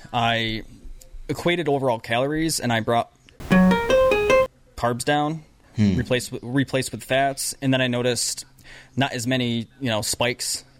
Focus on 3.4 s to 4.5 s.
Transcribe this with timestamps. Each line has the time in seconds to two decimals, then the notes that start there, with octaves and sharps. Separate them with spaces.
3.52 F#3
3.71 A#4
3.90 C5
4.11 G#4
4.30 C5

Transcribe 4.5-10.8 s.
carbs down, hmm. replaced replaced with fats, and then I noticed not as many you know spikes